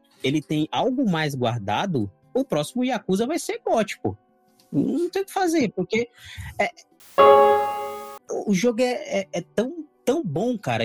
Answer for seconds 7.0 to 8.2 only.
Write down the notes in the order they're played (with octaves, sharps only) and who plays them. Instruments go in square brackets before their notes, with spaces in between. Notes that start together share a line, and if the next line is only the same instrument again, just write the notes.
[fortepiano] G#4 C#5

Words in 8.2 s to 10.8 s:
o jogo é, é, é, tão, tão bom, cara.